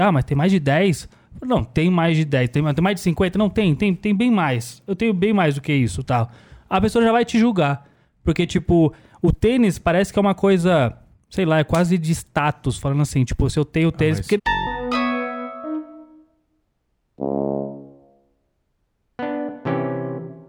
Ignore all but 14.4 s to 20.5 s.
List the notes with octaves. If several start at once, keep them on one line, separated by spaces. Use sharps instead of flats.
F#1 A5 A#5
B3
C#5 E5 D#6
D#4
C#2
B3 D4
C3 E3 C#4 G4